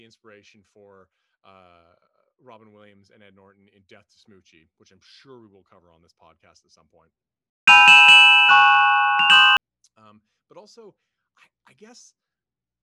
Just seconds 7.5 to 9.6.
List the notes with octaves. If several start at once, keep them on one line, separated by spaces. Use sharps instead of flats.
G#5 B5 E6 G6 D#7 F7
E7 F#7
E7 F#7
G#5 C#6 F#6
F7
C6 D#6 G6 E7 F#7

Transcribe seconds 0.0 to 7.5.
inspiration for uh, Robin Williams and Ed Norton in Death to Smoochy, which I'm sure we will cover on this podcast at some point.